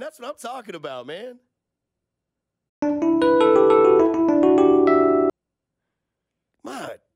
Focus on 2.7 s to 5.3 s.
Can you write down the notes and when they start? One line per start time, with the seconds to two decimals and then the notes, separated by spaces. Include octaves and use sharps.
2.82 D4
3.02 E4
3.22 B4
3.41 A4
3.56 G4
3.70 A4
3.85 F#4
3.99 E4
4.14 E4
4.29 D4
4.43 F#4
4.58 G4
4.87 E5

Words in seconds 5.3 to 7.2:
My